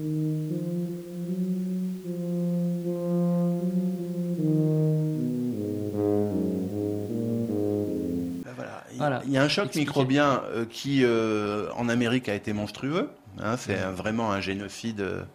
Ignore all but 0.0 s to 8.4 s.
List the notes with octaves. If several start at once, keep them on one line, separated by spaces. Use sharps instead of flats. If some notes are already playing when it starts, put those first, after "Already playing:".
Already playing: D#3
F3
F3
F#3
F3
F3
F#3
F3
D#3
B2
G#2
G#2
F#2
G#2
A#2
G#2
F2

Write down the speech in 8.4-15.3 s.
Voilà. Il, Voilà. y a un choc Expliquez. microbien euh, qui, euh, en Amérique, a été monstrueux. Hein, c'est vraiment un génocide